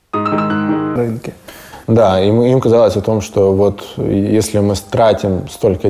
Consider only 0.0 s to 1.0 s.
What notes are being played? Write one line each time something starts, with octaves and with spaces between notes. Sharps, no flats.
G#2 D#6
E6
D#3 G#3
E6
G#2 F#6
D#3 G#3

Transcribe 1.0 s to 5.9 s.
рынке. Да, им, им казалось о том, что вот если мы тратим столько